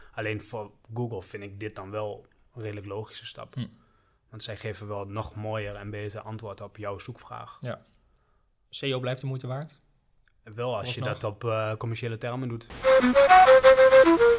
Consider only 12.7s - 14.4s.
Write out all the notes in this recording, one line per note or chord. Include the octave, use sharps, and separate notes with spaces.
C5
B3
C#5
F#5
C5
C5
C5
C5
E4
A#4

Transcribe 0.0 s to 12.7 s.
Alleen voor Google vind ik dit dan wel een redelijk logische stap. Hm. Want zij geven wel nog mooier en beter antwoord op jouw zoekvraag. SEO blijft de moeite waard. Wel als je dat op eh, commerciële termen doet.